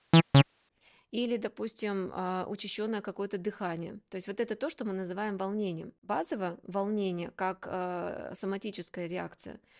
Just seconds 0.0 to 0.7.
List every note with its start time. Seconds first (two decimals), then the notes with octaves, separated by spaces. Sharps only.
0.13 E3
0.34 C#3